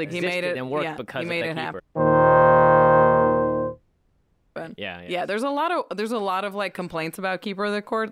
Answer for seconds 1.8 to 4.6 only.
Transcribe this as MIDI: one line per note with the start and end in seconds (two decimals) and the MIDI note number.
1.97 3.69 39
1.97 3.69 46
1.97 3.69 51
1.97 3.69 72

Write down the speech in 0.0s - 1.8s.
existed he made it, and worked yeah, because he made of it Keeper.